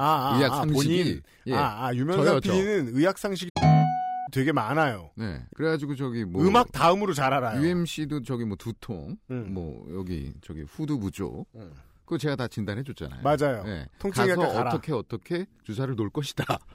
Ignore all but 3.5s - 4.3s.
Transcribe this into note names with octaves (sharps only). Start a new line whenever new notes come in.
G#5
D#3 A3 C4 F#5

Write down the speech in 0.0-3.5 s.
아, 의학 아, 상식이 본인? 예. 아, 아, 유명상. PD는 의학 상식이